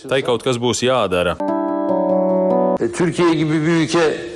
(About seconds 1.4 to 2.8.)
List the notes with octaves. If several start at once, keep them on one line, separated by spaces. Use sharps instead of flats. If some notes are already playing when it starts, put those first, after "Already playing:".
Already playing: G3 D4 G4
E4
E4
F#3
F#3
F#3
B3